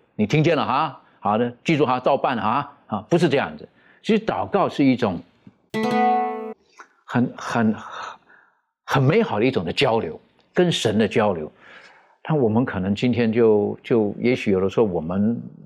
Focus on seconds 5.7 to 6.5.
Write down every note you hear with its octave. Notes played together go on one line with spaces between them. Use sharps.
A3
B3
A3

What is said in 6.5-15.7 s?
很很很美好的一种的交流，跟神的交流。但我们可能今天就就也许有的时候我们